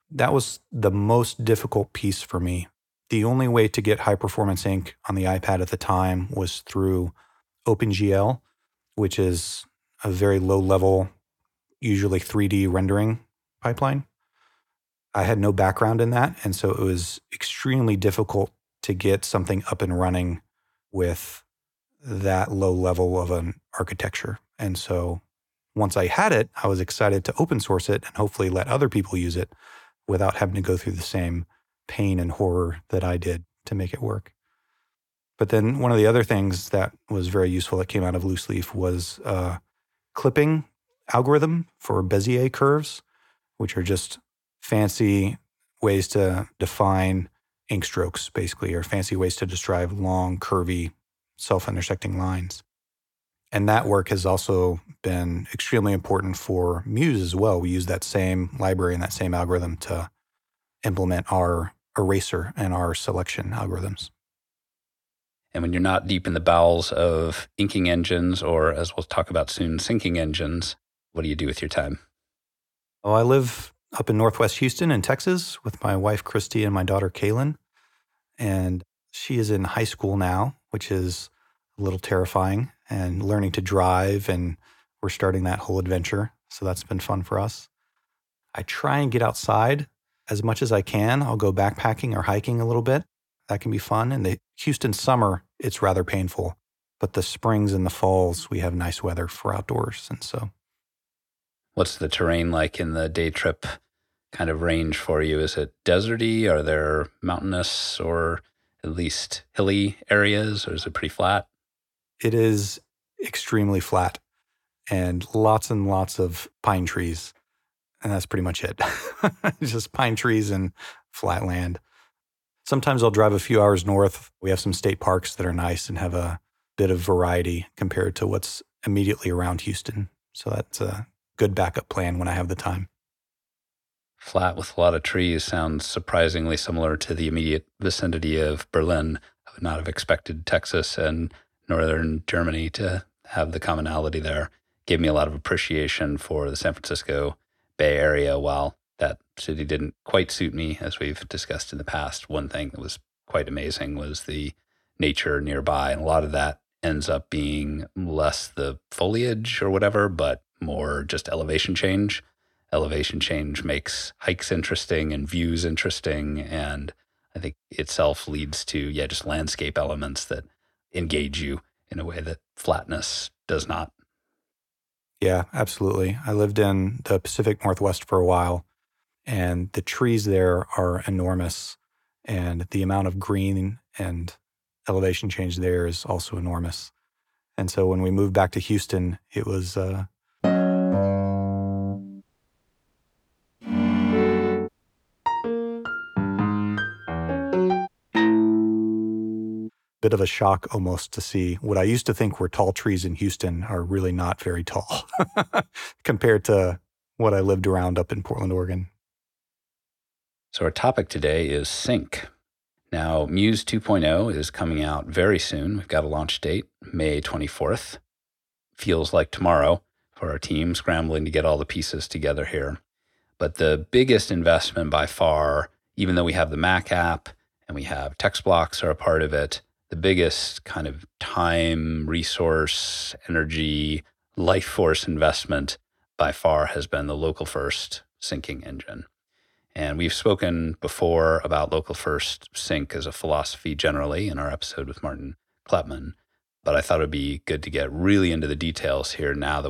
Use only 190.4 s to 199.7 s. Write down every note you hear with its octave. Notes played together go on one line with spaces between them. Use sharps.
F#3 C#4 D#5
G2
F#2 G3 A#3 D4
F#4 A4
A#5
A#3
F6
G2
G#2
G6
E2
C#4
F#3
G5
A2 E4 A#5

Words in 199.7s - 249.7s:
bit of a shock almost to see what I used to think were tall trees in Houston are really not very tall compared to what I lived around up in Portland, Oregon. So, our topic today is sync. Now, Muse 2.0 is coming out very soon. We've got a launch date, May 24th. Feels like tomorrow for our team, scrambling to get all the pieces together here. But the biggest investment by far, even though we have the Mac app and we have text blocks are a part of it, the biggest kind of time, resource, energy, life force investment by far has been the local first syncing engine. And we've spoken before about local first sync as a philosophy generally in our episode with Martin Kleppmann. But I thought it'd be good to get really into the details here now that